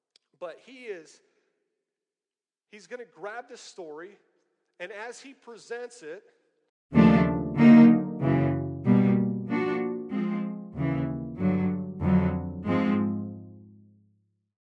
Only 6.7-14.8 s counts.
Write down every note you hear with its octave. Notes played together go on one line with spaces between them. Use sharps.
D#2 C#3 F3 A3 D4
D3 F#3 A#3 D#4
F#2 C#3 E3
B2 G3 A#3
F3 A#3 D4 F#4
F3 G#3 C4
D#2 C#3 E3
G2 D3 F#3
F2 D3 F#3
G#2 F3 G#3 C4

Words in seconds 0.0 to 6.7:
But he is, he's going to grab this story, and as he presents it,